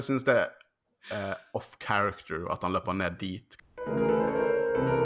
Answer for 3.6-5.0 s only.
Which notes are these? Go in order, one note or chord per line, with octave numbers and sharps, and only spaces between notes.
B4
D2 C#3 E3 G#4 A#4
G#4 A#4
A4 B4
C5
C#5
A#4 C5
C2 C3 E3 A4 B4
A#4